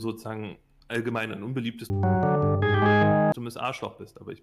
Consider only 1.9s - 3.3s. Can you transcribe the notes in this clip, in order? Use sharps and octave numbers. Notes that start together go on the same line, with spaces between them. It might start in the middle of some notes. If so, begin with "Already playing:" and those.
Already playing: G2
F#3
D3
G2
G#2 G#4
G4
G#3 G#4
D#3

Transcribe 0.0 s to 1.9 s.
sozusagen allgemein ein unbeliebtes,